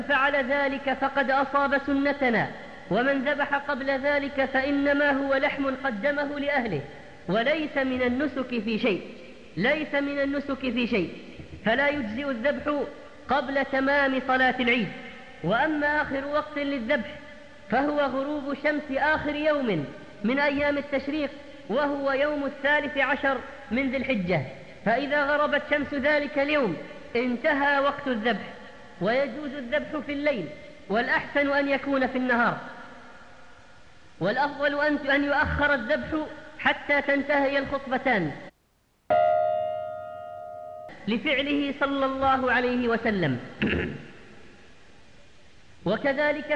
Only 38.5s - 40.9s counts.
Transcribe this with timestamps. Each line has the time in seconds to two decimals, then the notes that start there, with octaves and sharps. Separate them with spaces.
39.10 D#5 F5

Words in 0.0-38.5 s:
فعل ذلك فقد أصاب سنتنا ومن ذبح قبل ذلك فإنما هو لحم قدمه لأهله. وليس من النسك في شيء ليس من النسك في شيء. فلا يجزئ الذبح قبل تمام صلاة العيد. وأما آخر وقت للذبح فهو غروب شمس آخر يوم من أيام التشريق وهو يوم الثالث عشر من ذي الحجة. فإذا غربت شمس ذلك اليوم انتهى وقت الذبح ويجوز الذبح في الليل والأحسن أن يكون في النهار. والأفضل أن يؤخر الذبح حتى تنتهي الخطبتان